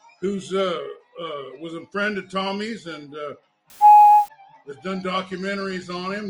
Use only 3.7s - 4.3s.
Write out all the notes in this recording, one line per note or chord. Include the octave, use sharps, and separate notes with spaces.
G#5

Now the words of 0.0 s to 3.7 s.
who's uh, uh, was a friend of Tommy's and uh,